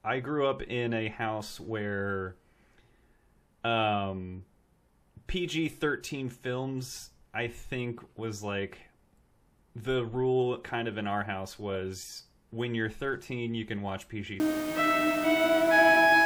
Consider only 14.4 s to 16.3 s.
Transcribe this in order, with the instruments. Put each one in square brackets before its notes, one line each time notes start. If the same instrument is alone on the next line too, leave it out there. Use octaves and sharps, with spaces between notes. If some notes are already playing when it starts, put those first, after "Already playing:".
Already playing: [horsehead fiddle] D#4
[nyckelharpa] E5
[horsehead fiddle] E4 [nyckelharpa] F#5
[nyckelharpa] G#5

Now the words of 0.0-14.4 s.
I grew up in a house where um PG 13 films, I think, was like the rule kind of in our house was when you're 13, you can watch PG